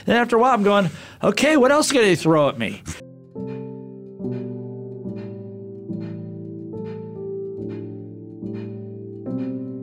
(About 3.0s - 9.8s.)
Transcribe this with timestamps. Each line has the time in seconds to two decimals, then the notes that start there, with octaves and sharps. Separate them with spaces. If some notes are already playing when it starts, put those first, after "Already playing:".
Already playing: C3 F3 C5
3.35 C3 G3 A4
4.19 B2 G3
5.04 A2 G3
5.89 A2 E3 G3
6.73 A2 E3 G3 A4
7.15 G4
7.58 A2 F3 D4
8.42 A2 G3
9.26 B2 G3 C4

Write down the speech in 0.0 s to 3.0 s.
And after a while, I'm going, okay, what else can they throw at me?